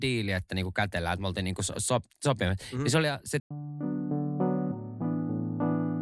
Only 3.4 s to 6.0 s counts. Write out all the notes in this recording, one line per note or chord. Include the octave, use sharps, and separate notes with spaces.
D3
F#3 B3 D4
D3
F#3 B3 D4
A2
E3 B3 D4
A2
E3 B3 D4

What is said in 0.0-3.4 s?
diili, että niinku kätellään, että me oltiin niinku so, so, sopimme. Mm. Niin se oli se